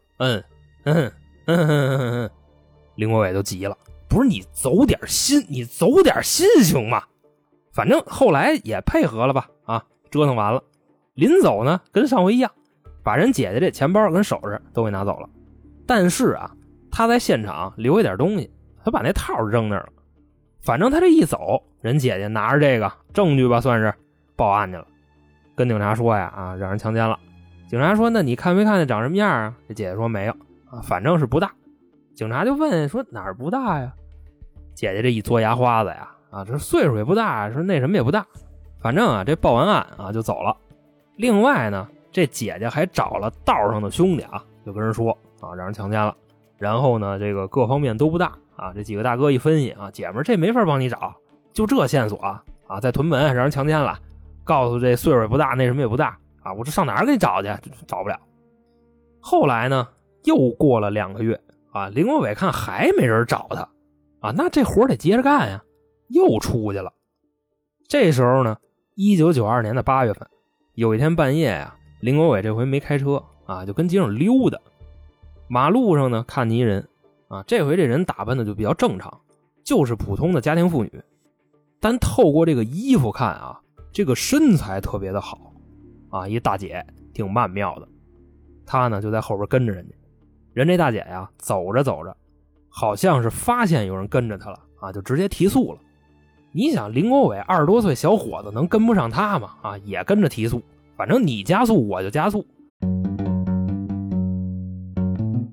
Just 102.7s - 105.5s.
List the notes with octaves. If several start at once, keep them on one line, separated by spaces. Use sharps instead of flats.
F#2
G2
G2
F#2
F#2
G2
G2
F#2
F#2
A2
B2